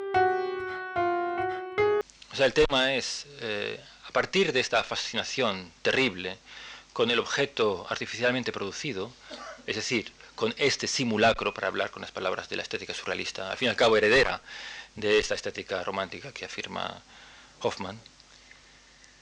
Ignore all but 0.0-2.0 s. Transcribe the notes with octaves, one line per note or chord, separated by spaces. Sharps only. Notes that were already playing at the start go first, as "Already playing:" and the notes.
Already playing: G4
F#4
F4
F#4
G#4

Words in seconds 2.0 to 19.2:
o sea, el tema es, eh, a partir de esta fascinación terrible con el objeto artificialmente producido, es decir, con este simulacro, para hablar con las palabras de la estética surrealista, al fin y al cabo heredera de esta estética romántica que afirma Hoffman,